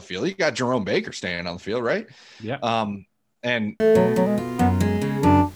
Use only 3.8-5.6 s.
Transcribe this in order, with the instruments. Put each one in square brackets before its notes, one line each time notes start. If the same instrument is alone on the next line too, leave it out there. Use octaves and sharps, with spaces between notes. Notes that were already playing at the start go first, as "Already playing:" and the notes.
Already playing: [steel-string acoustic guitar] A3
[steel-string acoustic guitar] B2 [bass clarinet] F#3
[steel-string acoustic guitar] B2 [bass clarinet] F#3
[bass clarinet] G#3
[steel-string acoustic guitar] F4
[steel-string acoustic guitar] F#2 [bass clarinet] B3
[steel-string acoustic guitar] G#3
C#3
[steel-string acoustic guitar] F#2 [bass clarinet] D4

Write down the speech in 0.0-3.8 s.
field, you got Jerome Baker staying on the field, right? Yeah. Um, and